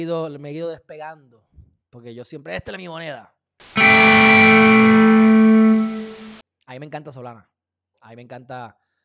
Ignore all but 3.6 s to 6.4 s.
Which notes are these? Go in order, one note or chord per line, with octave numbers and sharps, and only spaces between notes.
A3 G4